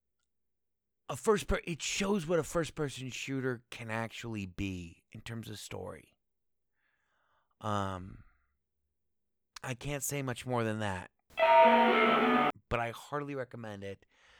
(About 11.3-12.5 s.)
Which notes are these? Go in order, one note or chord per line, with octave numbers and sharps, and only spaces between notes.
E5 A#5
A#3 B4
F#4 A4
D#3 G#3
B3
D3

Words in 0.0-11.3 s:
a first per it shows what a first person shooter can actually be in terms of story. Um I can't say much more than that,